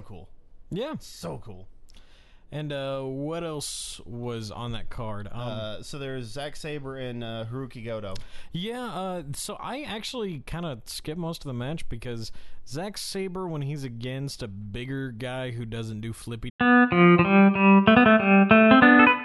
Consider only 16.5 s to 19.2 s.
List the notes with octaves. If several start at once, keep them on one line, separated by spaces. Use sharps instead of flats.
B3
F3
F3
G3
G3
A3
B3
A3
G3
A3
C4
B3 D4
A4
B4